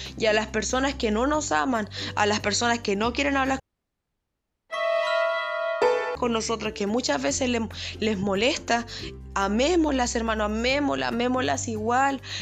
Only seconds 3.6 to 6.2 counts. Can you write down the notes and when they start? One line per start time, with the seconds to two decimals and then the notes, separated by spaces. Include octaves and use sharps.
4.73 D#5 E5 C#6 B6
5.03 B5 C#6 F6
5.37 D#5
5.82 A4 B4 G#5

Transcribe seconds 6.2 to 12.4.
con nosotros, que muchas veces les, les molesta, Amémoslas, hermano, amémoslas, amémoslas igual.